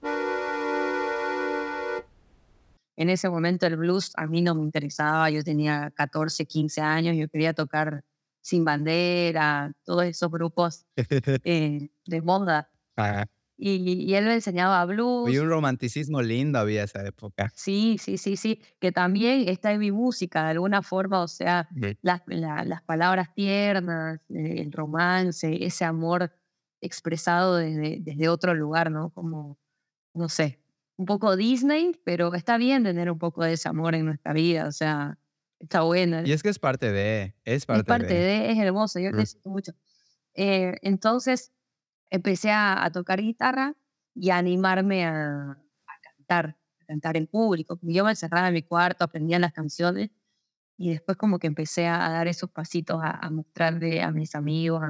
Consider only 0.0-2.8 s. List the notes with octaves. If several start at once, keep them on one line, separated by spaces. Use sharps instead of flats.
D4 F#4 A#4 B4